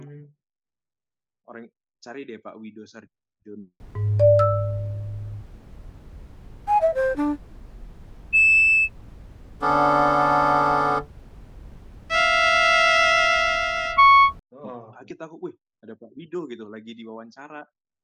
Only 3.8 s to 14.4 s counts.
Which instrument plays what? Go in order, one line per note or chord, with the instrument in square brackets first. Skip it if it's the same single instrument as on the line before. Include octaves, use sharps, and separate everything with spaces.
[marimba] G#2
D5
E6
[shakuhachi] G#5
E5
C5
D4
[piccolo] E7
[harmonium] D3 A4 [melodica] B3 C#4 D4
[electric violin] E5 F5
[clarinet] C#6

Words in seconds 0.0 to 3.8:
Hmm. Orang cari deh Pak Wido Sarjono.